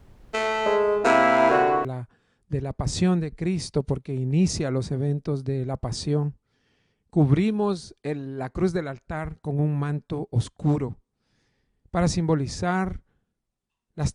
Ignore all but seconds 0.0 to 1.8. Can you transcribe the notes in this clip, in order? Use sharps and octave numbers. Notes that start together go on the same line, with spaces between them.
A3
G#3
C3 A#3 E4
D3 F#4